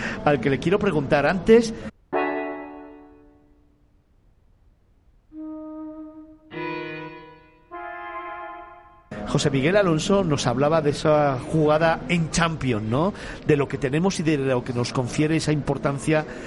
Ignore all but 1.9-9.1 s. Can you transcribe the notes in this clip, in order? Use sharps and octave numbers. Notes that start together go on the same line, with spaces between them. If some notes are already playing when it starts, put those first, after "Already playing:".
D4 F#4 A4 E5 G#5 A#5
D#4
D#3 F4 B4
E4 F4 G#4 C6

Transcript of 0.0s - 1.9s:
al que le quiero preguntar. Antes,